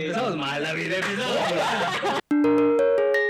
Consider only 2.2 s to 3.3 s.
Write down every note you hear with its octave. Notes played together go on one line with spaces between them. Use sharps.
D4
A#4
A#4
C#5
G#4
A#6